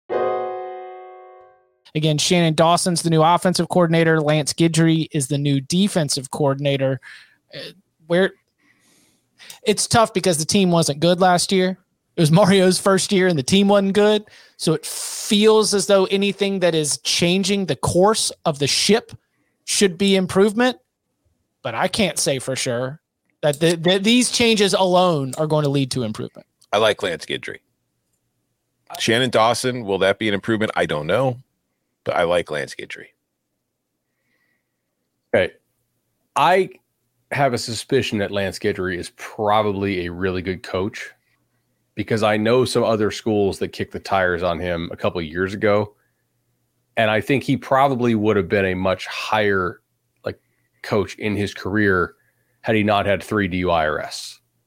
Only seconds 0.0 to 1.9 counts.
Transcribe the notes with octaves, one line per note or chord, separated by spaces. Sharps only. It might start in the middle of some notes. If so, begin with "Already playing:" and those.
F#4 G#4 B4 C5 D#5 F#5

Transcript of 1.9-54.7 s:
Again, Shannon Dawson's the new offensive coordinator. Lance Guidry is the new defensive coordinator. Uh, where it's tough because the team wasn't good last year. It was Mario's first year and the team wasn't good. So it feels as though anything that is changing the course of the ship should be improvement. But I can't say for sure that the, the, these changes alone are going to lead to improvement. I like Lance Guidry. Shannon Dawson, will that be an improvement? I don't know, but I like Lance Guidry. okay, I have a suspicion that Lance Guidry is probably a really good coach because I know some other schools that kicked the tires on him a couple years ago. And I think he probably would have been a much higher like coach in his career had he not had three DUI arrests.